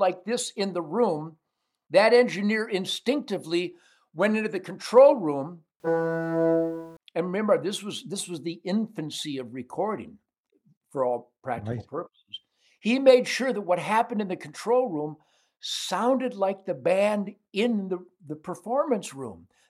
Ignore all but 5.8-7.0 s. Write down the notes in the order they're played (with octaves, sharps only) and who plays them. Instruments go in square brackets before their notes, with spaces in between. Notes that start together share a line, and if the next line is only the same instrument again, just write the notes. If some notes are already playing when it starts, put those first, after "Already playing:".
[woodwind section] E3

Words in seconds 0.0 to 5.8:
like this in the room, that engineer instinctively went into the control room